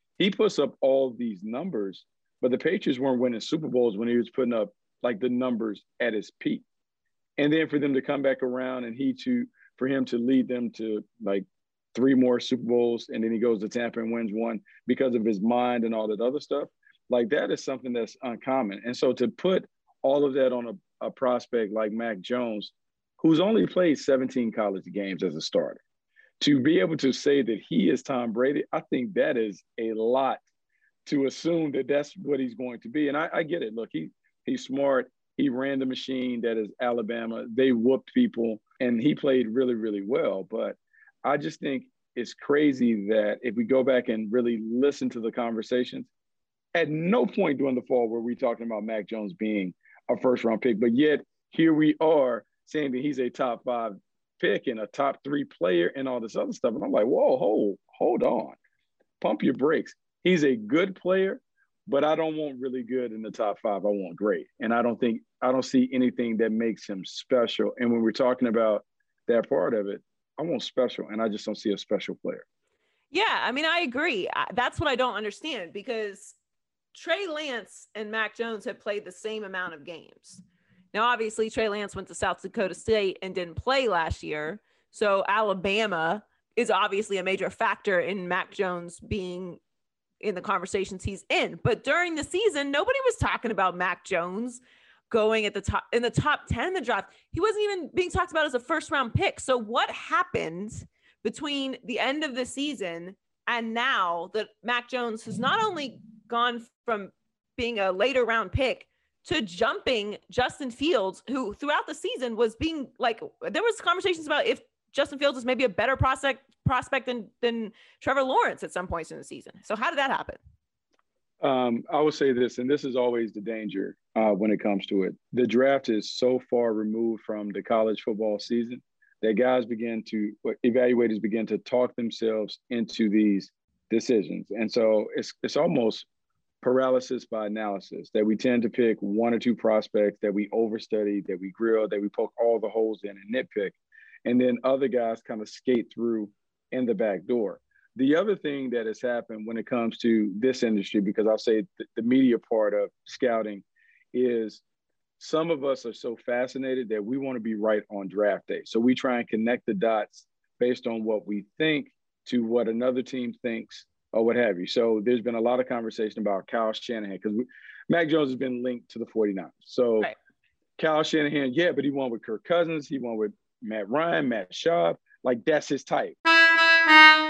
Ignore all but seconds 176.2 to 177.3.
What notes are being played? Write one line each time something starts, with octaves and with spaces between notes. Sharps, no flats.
E4
E4
D#4